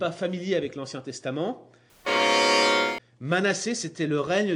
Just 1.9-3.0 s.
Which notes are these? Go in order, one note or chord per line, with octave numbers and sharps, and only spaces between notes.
G#2 B2 A#3 C#4 F4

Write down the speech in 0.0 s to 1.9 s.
pas familier avec l'Ancien Testament,